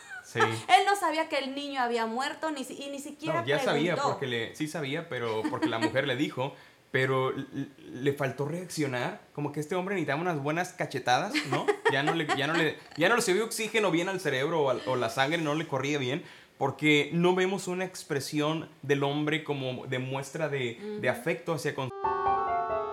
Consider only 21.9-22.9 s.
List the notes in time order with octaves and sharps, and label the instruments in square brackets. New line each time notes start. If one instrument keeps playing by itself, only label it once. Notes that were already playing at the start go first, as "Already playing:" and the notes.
Already playing: [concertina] G4
[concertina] F#4 [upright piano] A5
[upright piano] G5
[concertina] A4
[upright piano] F5
[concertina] G#4 [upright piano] E5